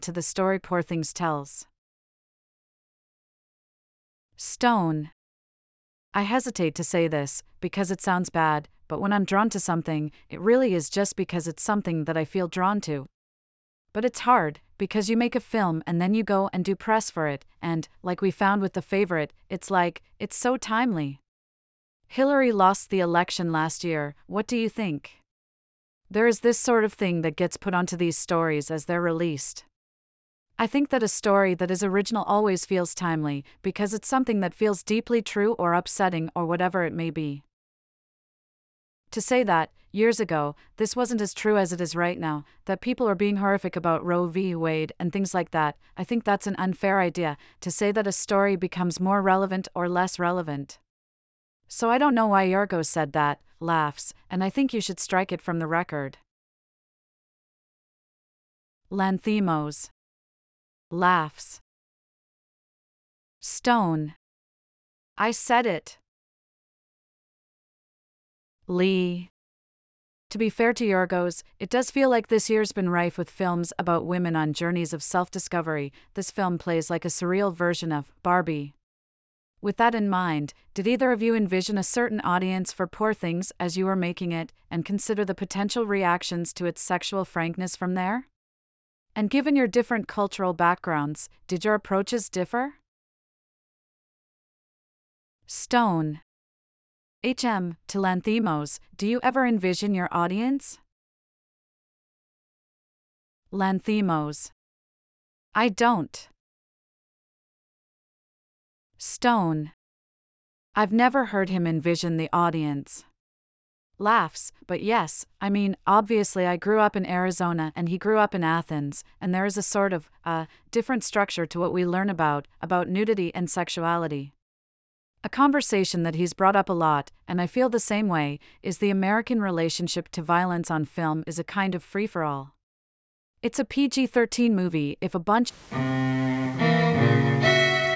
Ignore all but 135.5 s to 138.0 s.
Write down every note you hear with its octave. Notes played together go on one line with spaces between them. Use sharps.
C3
E3 A#3
A#2 C#3
F#4 E5